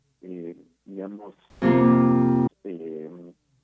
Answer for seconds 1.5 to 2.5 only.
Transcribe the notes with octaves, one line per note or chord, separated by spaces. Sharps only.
F2 C3 F3 A#3 F4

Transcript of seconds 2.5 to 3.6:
eh,